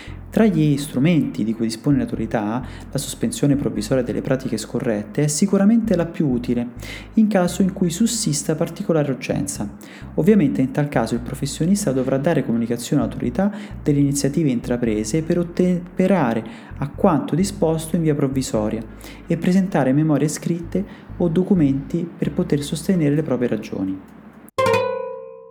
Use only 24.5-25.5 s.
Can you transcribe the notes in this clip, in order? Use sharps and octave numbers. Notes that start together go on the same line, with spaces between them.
C5
A#4
B4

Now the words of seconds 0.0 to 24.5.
Tra gli strumenti di cui dispone l'autorità, la sospensione provvisoria delle pratiche scorrette è sicuramente la più utile, in caso in cui sussista particolare urgenza. Ovviamente in tal caso il professionista dovrà dare comunicazione all'autorità delle iniziative intraprese per ottemperare a quanto disposto in via provvisoria e presentare memorie scritte o documenti per poter sostenere le proprie ragioni.